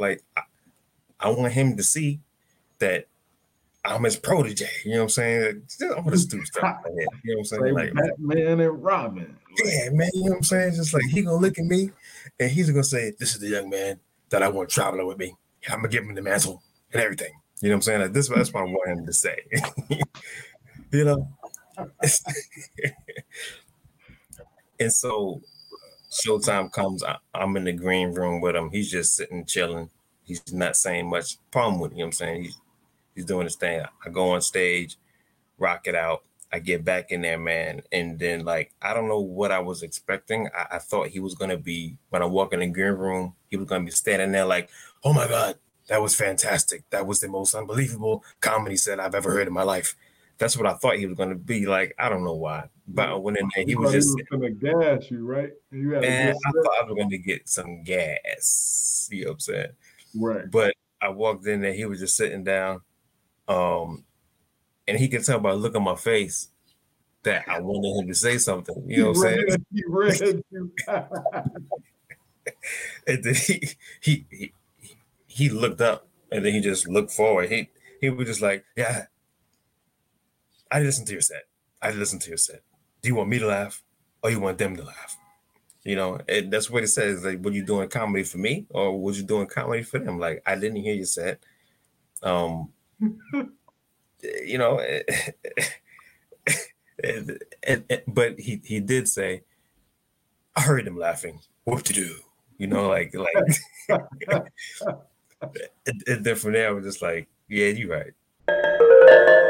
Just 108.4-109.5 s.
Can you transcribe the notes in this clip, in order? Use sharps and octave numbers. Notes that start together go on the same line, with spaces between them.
D5
D5
A#4
C5
C5
D#5
D5
D#5